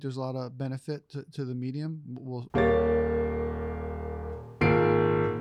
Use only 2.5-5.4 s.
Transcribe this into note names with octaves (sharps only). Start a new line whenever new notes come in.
D#1 A#3 G4 C#5 A6
G#1 A#2 C7 D7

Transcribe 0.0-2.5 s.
there's a lot of benefit to, to the medium. We'll